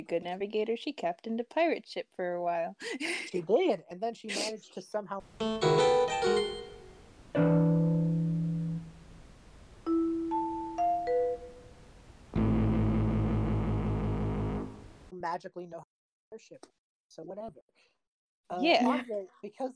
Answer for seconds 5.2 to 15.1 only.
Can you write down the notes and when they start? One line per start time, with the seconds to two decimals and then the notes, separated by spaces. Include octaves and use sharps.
5.40 A3
5.62 C#2 D#3 E4 F#4 C#6
5.78 B3 A4 B4 G5
6.08 D#5 G5 A5
6.22 G#3 F#4 A#4
6.37 C6
7.35 E3 G#3 D4 B4 C5 D5
9.87 E4
10.31 A5
10.78 F5
11.07 B4
12.36 G#1 A2